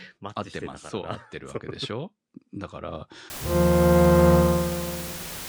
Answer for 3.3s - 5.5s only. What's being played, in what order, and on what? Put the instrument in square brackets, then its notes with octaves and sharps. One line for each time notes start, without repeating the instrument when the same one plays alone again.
[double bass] D#2 F3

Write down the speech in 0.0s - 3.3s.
マ合ッチしてたからてます。そう、合ってるわけでしょ？だから、